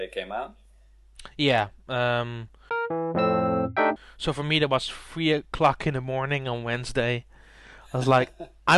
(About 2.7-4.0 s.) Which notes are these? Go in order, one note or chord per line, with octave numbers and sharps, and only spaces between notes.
A#4
E3
F2 A2 C4 E6
A3 D4 D#4 G4 E5 G5